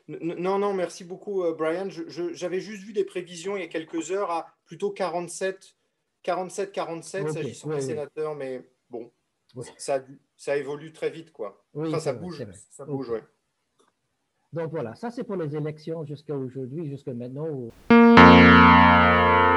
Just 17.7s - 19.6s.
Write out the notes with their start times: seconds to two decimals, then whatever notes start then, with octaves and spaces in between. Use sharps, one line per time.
17.90 A#3
18.17 F2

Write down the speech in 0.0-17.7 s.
Non, non, merci beaucoup, euh, Brian. J'avais juste vu des prévisions il y a quelques heures à plutôt 47, 47, 47, s'agissant des sénateurs, mais bon, ça, ça évolue très vite, quoi. enfin, ça bouge, ça bouge, Donc voilà, ça c'est pour les élections jusqu'à aujourd'hui, jusqu'à maintenant,